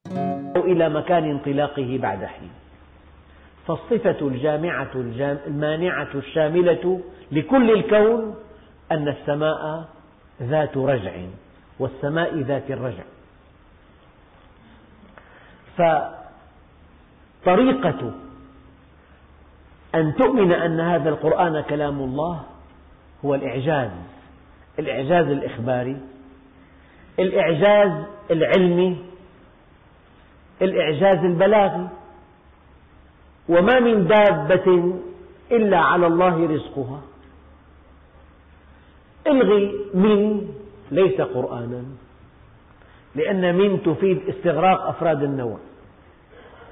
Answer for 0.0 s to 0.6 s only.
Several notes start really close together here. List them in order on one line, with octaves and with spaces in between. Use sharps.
E3 F#3 C#3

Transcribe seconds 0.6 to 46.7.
إلى مكان انطلاقه بعد حين. فالصفة الجامعة المانعة الشاملة لكل الكون أن السماء ذات رجع والسماء ذات الرجع. فطريقة أن تؤمن أن هذا القرآن كلام الله هو الإعجاز. الإعجاز الإخباري الإعجاز العلمي الإعجاز البلاغي. وما من دابة إلا على الله رزقها. الغي من ليس قرآنا لأن من تفيد استغراق أفراد النوع.